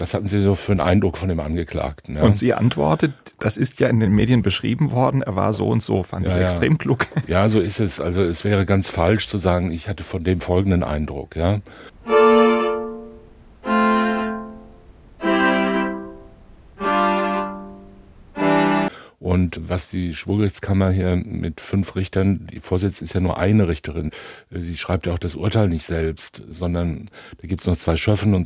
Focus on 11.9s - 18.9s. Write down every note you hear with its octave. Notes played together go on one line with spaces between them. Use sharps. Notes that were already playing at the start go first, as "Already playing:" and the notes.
A#3 F4 A4 D5
A3 C4 F4
G3 C4 E4 G4
G3 D4 F4
E3 G3 D4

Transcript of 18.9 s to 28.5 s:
Und was die Schwurgerichtskammer hier mit fünf Richtern, die Vorsitzende ist ja nur eine Richterin, die schreibt ja auch das Urteil nicht selbst, sondern da gibt's noch zwei Schöffen und